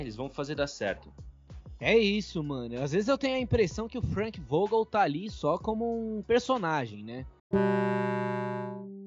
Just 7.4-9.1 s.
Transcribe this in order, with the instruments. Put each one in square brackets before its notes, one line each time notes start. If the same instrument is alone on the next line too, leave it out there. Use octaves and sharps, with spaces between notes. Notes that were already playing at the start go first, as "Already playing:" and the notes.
[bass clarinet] B2 [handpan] G3 G4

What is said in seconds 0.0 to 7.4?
Eles vão fazer dar certo. É isso, mano. Às vezes eu tenho a impressão que o Frank Vogel tá ali só como um personagem, né?